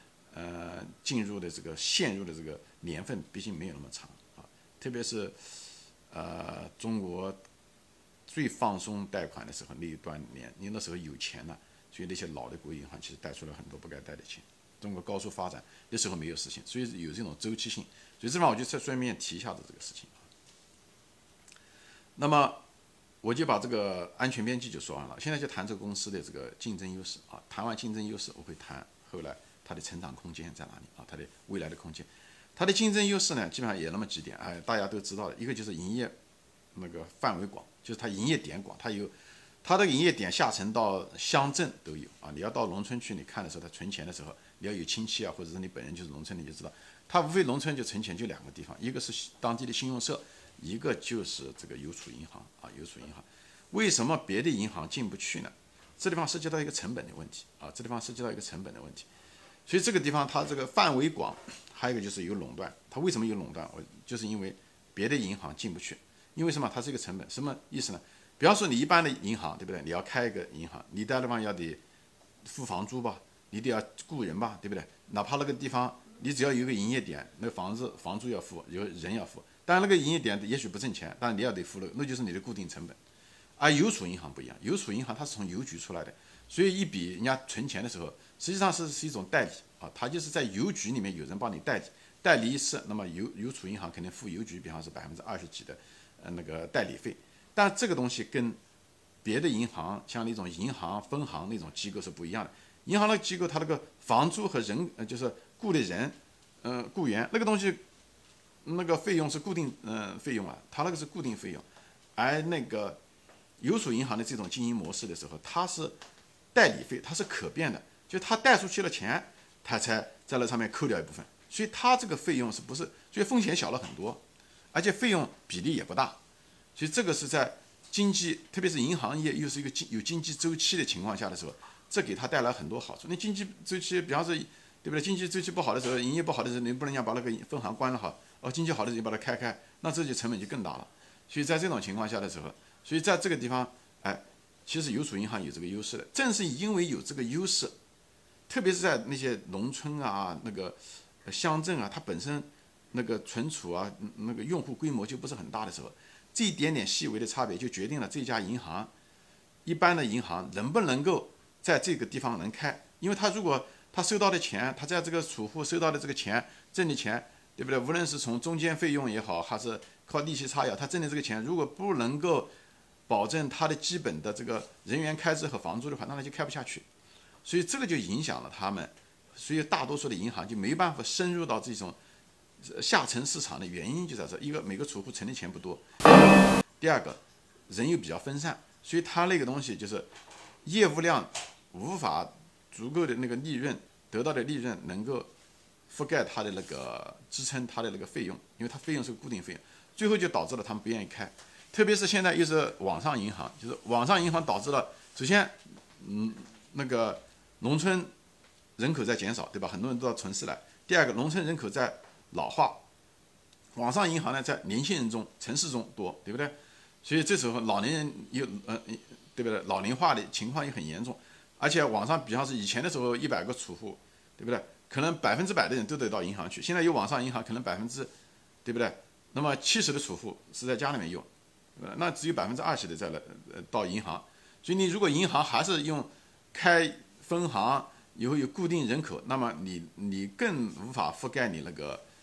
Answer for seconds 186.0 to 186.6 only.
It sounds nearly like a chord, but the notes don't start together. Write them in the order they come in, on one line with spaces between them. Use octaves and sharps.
D#3 A3 C4 G3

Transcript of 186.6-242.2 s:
第二个，人又比较分散，所以他那个东西就是业务量无法足够的那个利润得到的利润能够覆盖他的那个支撑他的那个费用，因为他费用是个固定费用，最后就导致了他们不愿意开，特别是现在又是网上银行，就是网上银行导致了，首先，嗯，那个农村人口在减少，对吧？很多人都到城市来。第二个，农村人口在老化，网上银行呢在年轻人中、城市中多，对不对？所以这时候老年人又呃，对不对？老龄化的情况也很严重，而且网上比方是以前的时候一百个储户，对不对？可能百分之百的人都得到银行去。现在有网上银行，可能百分之，对不对？那么七十的储户是在家里面用，呃，那只有百分之二十的在了呃到银行。所以你如果银行还是用开分行以后有固定人口，那么你你更无法覆盖你那个